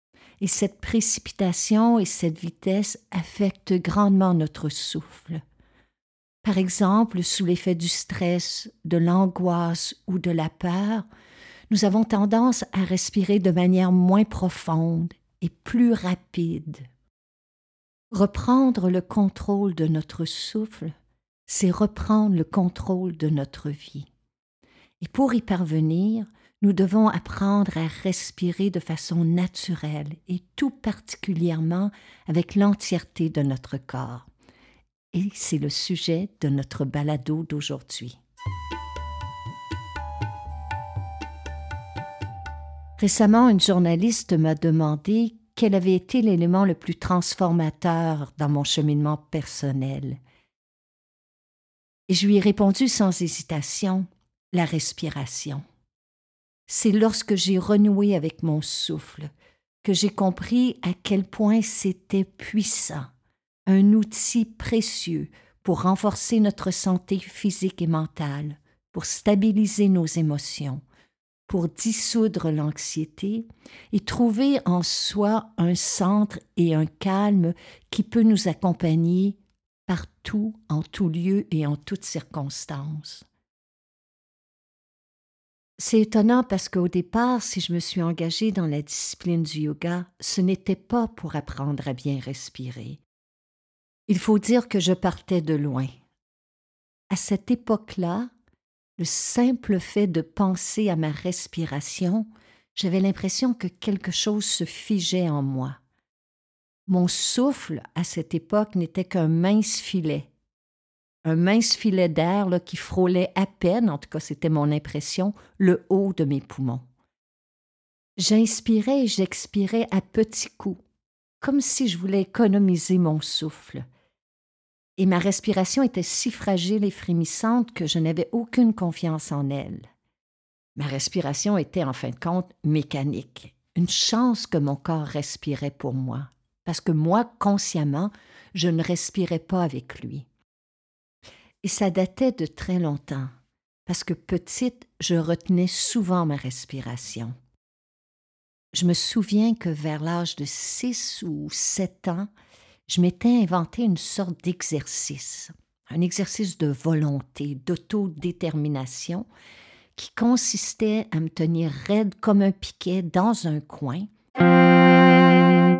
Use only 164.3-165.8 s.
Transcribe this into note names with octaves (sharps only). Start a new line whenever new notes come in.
F3 C4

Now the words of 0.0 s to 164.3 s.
Et cette précipitation et cette vitesse affectent grandement notre souffle. Par exemple, sous l'effet du stress, de l'angoisse ou de la peur, nous avons tendance à respirer de manière moins profonde et plus rapide. Reprendre le contrôle de notre souffle, c'est reprendre le contrôle de notre vie. Et pour y parvenir, nous devons apprendre à respirer de façon naturelle et tout particulièrement avec l'entièreté de notre corps et c'est le sujet de notre balado d'aujourd'hui. Récemment, une journaliste m'a demandé quel avait été l'élément le plus transformateur dans mon cheminement personnel. Et je lui ai répondu sans hésitation, la respiration. C'est lorsque j'ai renoué avec mon souffle que j'ai compris à quel point c'était puissant un outil précieux pour renforcer notre santé physique et mentale, pour stabiliser nos émotions, pour dissoudre l'anxiété et trouver en soi un centre et un calme qui peut nous accompagner partout, en tout lieu et en toutes circonstances. C'est étonnant parce qu'au départ, si je me suis engagée dans la discipline du yoga, ce n'était pas pour apprendre à bien respirer. Il faut dire que je partais de loin. À cette époque-là, le simple fait de penser à ma respiration, j'avais l'impression que quelque chose se figeait en moi. Mon souffle, à cette époque, n'était qu'un mince filet. Un mince filet d'air qui frôlait à peine, en tout cas c'était mon impression, le haut de mes poumons. J'inspirais et j'expirais à petits coups, comme si je voulais économiser mon souffle et ma respiration était si fragile et frémissante que je n'avais aucune confiance en elle. Ma respiration était en fin de compte mécanique. Une chance que mon corps respirait pour moi, parce que moi, consciemment, je ne respirais pas avec lui. Et ça datait de très longtemps, parce que petite, je retenais souvent ma respiration. Je me souviens que vers l'âge de six ou sept ans, je m'étais inventé une sorte d'exercice, un exercice de volonté, d'autodétermination, qui consistait à me tenir raide comme un piquet dans un coin